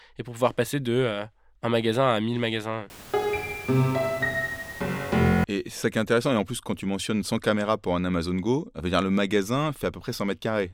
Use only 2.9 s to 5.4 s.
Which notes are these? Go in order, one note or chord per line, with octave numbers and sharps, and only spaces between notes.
G#4
D7
C3
E5
A#6
F#1
F1